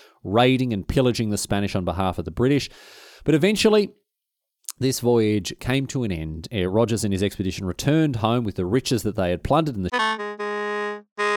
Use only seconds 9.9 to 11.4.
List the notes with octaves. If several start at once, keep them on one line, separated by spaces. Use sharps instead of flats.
B3
A3
G#3
G#3
G#3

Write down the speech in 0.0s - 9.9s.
raiding and pillaging the Spanish on behalf of the British. But eventually, this voyage came to an end. Rogers and his expedition returned home with the riches that they had plundered and the